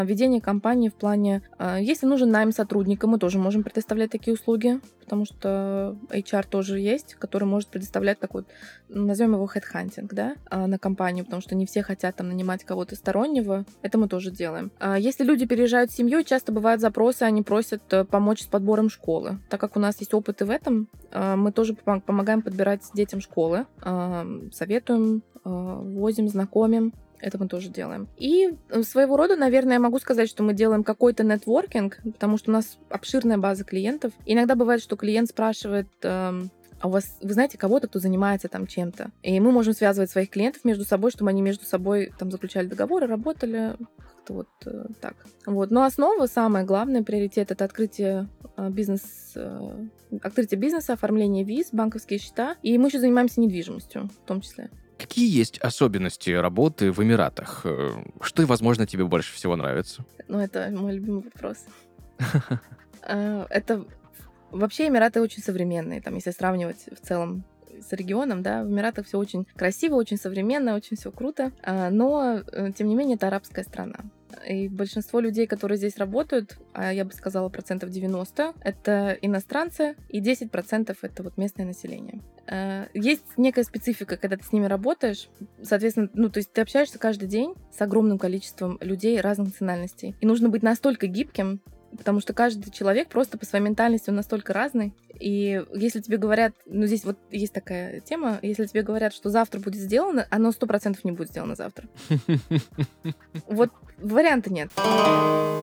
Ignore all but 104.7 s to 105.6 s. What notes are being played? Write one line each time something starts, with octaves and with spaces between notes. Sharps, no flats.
G3
A3
G3
G#3
D#3